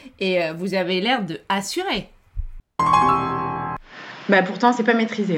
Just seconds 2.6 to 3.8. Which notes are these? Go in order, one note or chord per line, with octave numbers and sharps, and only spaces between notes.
E1 C6
C#6
G#5 C6
C3 C#6
E6